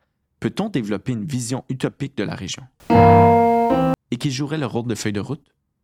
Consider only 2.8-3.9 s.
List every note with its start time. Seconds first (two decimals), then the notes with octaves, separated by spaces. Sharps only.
2.90 G2 E3 A#3
3.70 E3 C4